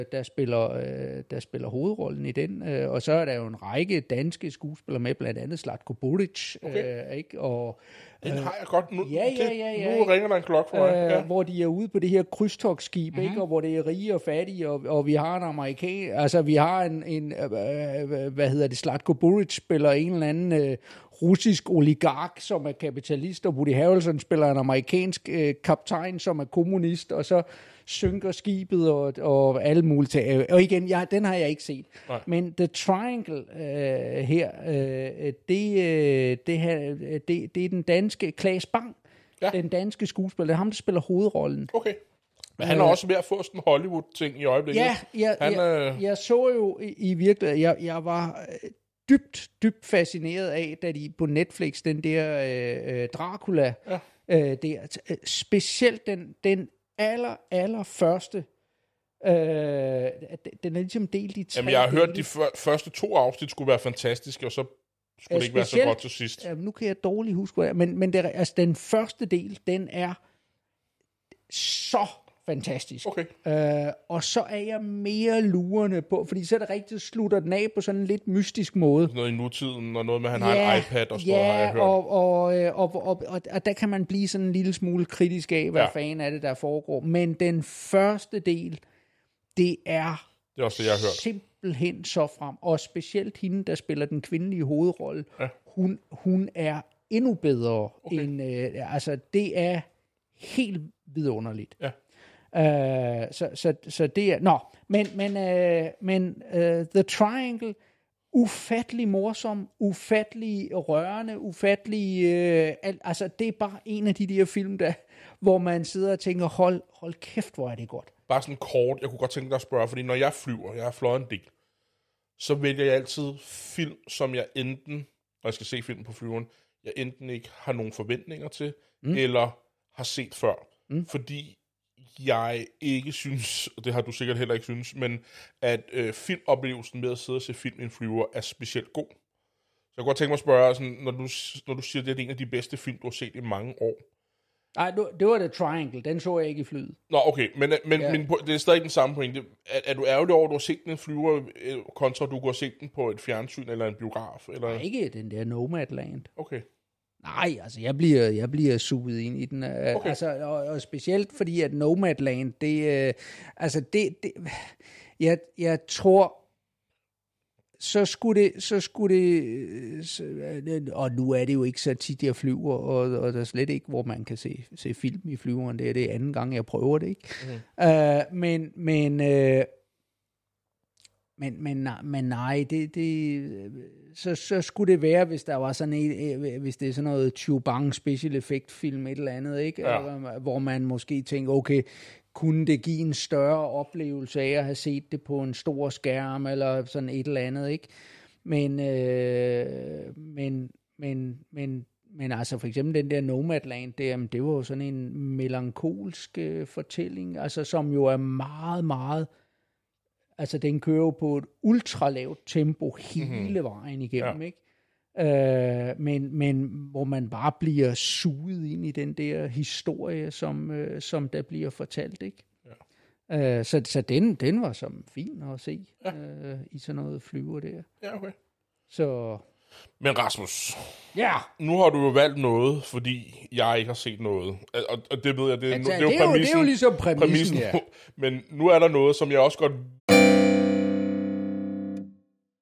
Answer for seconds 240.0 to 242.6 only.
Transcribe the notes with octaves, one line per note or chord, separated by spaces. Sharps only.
G2 C3 D5 G5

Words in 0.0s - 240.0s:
der, spiller, uh, der spiller hovedrollen i den, uh, og så er der jo en række danske skuespillere med, blandt andet Slatko Buric, okay. uh, ikke? Og, Den har jeg godt nu. Ja, ja, ja, ja, Nu ringer der en klokke for mig. øh, Ja. hvor de er ude på det her krydstogsskib, mm-hmm. ikke? og hvor det er rige og fattige, og, og vi har en amerikan, altså vi har en, en øh, øh, hvad hedder det, Slatko Buric spiller en eller anden øh, russisk oligark, som er kapitalist, og Woody Harrelson spiller en amerikansk øh, kaptajn, som er kommunist, og så synker skibet og, og alle mulige ting. Og igen, jeg, den har jeg ikke set. Nej. Men The Triangle øh, her, øh, det, øh, det, her øh, det, det er den danske Klaas Bang, Ja. den danske skuespiller. Det er ham, der spiller hovedrollen. Okay. Men han er også ved at få sådan en Hollywood-ting i øjeblikket. Ja, jeg, han, jeg, øh, jeg så jo i, i virkeligheden, jeg, jeg var øh, dybt, dybt fascineret af, da de på Netflix, den der øh, øh, Dracula, Ja. øh, der, øh, specielt den, den aller, aller første, øh, den er ligesom delt i tre Jamen, jeg har hørt, de før, første to afsnit skulle være fantastiske, og så skulle Ja, det ikke være så specielt- godt til sidst. Ja, nu kan jeg dårligt huske, hvad det er, men, men det, altså, den første del, den er så fantastisk. Okay. Øh, og så er jeg mere lurende på, fordi så er det rigtigt, slutter den af på sådan en lidt mystisk måde. Noget i nutiden, og noget med, at han har en iPad og sådan ja, noget, har jeg hørt. Og, og, øh, og, og, og, og der kan man blive sådan en lille smule kritisk af, hvad Ja. ja. fanden er det, der foregår. Men den første del, det er Det er også det, jeg har hørt. simpelthen så frem. Og specielt hende, der spiller den kvindelige hovedrolle, Ja. hun, hun er endnu bedre okay. end... Øh, altså, det er helt vidunderligt. Ja. Øh, så, så, så det er... Nå, men, men, øh, men øh, The Triangle, ufattelig morsom, ufattelig rørende, ufattelig... Øh, al, altså, det er bare en af de der film, der, hvor man sidder og tænker, hold, hold kæft, hvor er det godt. Bare sådan kort, jeg kunne godt tænke dig at spørge, fordi når jeg flyver, jeg har fløjet en del, så vælger jeg altid film, som jeg enten, når jeg skal se film på flyveren, jeg enten ikke har nogen forventninger til, mm. eller har set før. Mm. Fordi jeg ikke synes, og det har du sikkert heller ikke synes, men at øh, filmoplevelsen med at sidde og se film i en flyver er specielt god. Så jeg kunne godt tænke mig at spørge, sådan, når, du, når du siger, at det er en af de bedste film, du har set i mange år, Nej, det- var The Triangle, den så jeg ikke i flyet. Nå, okay, men, men, ja. Men det er stadig den samme pointe. Er, er du ærgerlig over, at du har set den i en flyver, øh, kontra du kunne have set den på et fjernsyn eller en biograf? Eller? Ikke den der Nomadland. Okay. Nej, altså jeg bliver, jeg bliver suget ind i den. Okay. Okay. Altså, og, og specielt fordi, at Nomadland, det, øh, altså det, det jeg, jeg tror, så skulle det, så skulle det, øh, så, øh, og nu er det jo ikke så tit, jeg flyver, og, og der er slet ikke, hvor man kan se, se film i flyveren, det er det anden gang, jeg prøver det, ikke? Mm. Uh, men, men, uh, men, men, nej- men nej, det, det, øh, så, så skulle det være, hvis der var sådan et, øh, hvis det er sådan noget Chubang special effect film, et eller andet, ikke? Ja. Øh, Hvor man måske tænker, okay, kunne det give en større oplevelse af at have set det på en stor skærm, eller sådan et eller andet, ikke? Men, øh, men, men, men, men altså for eksempel den der Nomadland, det, jamen, det var jo sådan en melankolsk øh, fortælling, altså som jo er meget, meget Altså, den kører jo på et ultralavt tempo hele vejen igennem, Ja. ikke? Øh, men, men hvor man bare bliver suget ind i den der historie, som, øh, som der bliver fortalt, ikke? Ja. Øh, så så den, den var som fin at se ja. øh, i sådan noget flyver der. Ja, okay. Så Men Rasmus, ja, nu har du jo valgt noget, fordi jeg ikke har set noget. Og, og det ved jeg, det, er- Altså, det, er jo det er jo- det er jo præmissen- ligesom præmissen, ja. Men nu er der noget, som jeg også godt